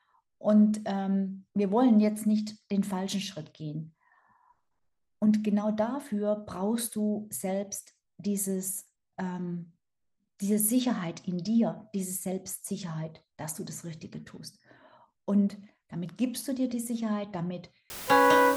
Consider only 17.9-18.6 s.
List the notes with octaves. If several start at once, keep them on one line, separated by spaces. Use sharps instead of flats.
C#4 B4
D#4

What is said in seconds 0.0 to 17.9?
Und ähm, wir wollen jetzt nicht den falschen Schritt gehen. Und genau dafür brauchst du selbst dieses, ähm, diese Sicherheit in dir, diese Selbstsicherheit, dass du das Richtige tust. Und damit gibst du dir die Sicherheit, damit